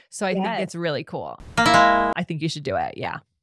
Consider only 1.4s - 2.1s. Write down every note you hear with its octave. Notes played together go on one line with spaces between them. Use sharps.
A#3
E4
G#3